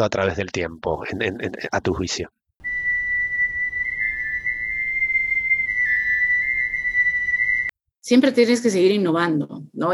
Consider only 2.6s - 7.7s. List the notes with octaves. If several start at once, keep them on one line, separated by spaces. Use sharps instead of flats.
B6
C7
A6
B6
B6
C7
B6
A6
B6
B6
C7
B6
B6
B6
C7
B6